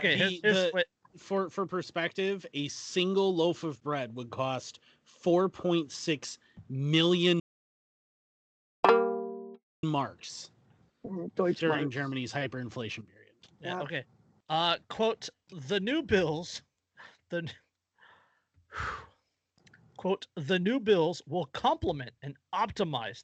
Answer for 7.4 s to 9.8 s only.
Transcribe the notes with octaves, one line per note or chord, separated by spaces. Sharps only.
G3 A#3